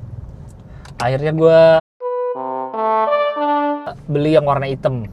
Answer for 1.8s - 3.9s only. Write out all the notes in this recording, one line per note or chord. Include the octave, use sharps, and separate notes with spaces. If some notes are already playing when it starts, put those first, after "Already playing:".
B4
C3
A3
D5
D4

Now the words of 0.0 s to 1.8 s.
akhirnya gue